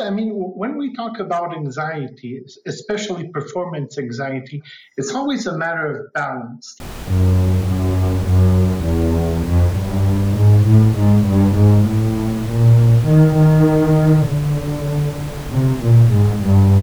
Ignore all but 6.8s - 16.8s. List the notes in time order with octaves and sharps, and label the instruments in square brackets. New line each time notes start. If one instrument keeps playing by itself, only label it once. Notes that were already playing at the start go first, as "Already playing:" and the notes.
[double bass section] F#2
F#2
F#2
E2
F2
G2
G#2
A2
G#2
G2
G#2
A2
A#2
D#3
D#3
D3
C3
A#2
G#2
G2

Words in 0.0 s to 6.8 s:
I mean, when we talk about anxiety, especially performance anxiety, it's always a matter of balance.